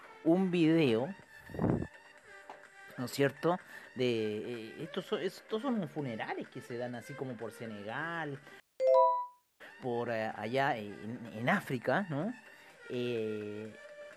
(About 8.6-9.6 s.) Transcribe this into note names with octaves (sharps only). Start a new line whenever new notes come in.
C5
E5
B5